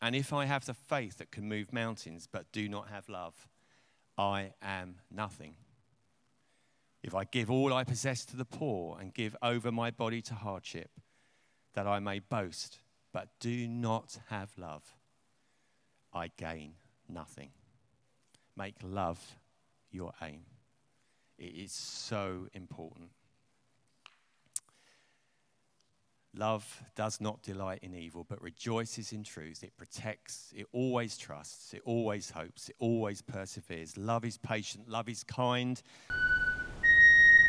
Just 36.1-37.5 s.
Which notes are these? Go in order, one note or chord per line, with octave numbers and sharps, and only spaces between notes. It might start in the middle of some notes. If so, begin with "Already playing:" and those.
Already playing: F#6
A#6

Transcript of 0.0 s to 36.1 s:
and if I have the faith that can move mountains but do not have love, I am nothing. If I give all I possess to the poor and give over my body to hardship, that I may boast, but do not have love, I gain nothing. Make love your aim. It is so important. Love does not delight in evil, but rejoices in truth. It protects, it always trusts, it always hopes, it always perseveres. Love is patient, love is kind.